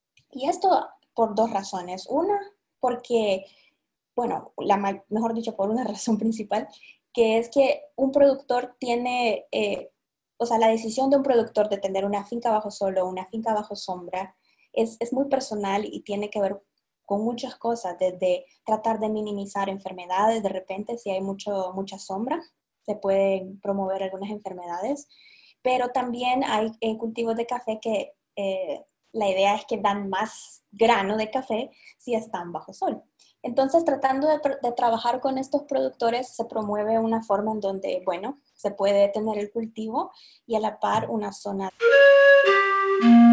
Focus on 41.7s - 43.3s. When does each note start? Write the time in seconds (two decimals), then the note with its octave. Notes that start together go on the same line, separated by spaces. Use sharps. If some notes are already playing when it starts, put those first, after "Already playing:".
41.81 A#4
41.90 C#5
42.45 G4
43.01 A#3